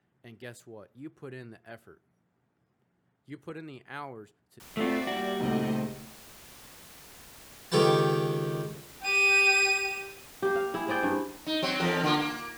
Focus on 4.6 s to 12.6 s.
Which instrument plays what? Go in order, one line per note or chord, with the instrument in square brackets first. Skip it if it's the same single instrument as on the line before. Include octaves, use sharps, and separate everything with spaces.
[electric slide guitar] A3 F4 [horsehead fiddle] C4 F#4 [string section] D5 E5
[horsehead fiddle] G3 A#3 [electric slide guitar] F#4
[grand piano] C#2 A#2 D#4 [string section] A3 C4 D#5
[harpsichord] C#2 D#3 G4 A4 B4 A5
[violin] G4 D#7
[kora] A#3 G4
F5
E4 G#4
C4 G#4 D5 G5
G2
[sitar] D#4
F#3 C4
E2 F3 A#4
D3 A#3 F4
A#3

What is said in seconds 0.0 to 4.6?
And guess what? You put in the effort. You put in the hours to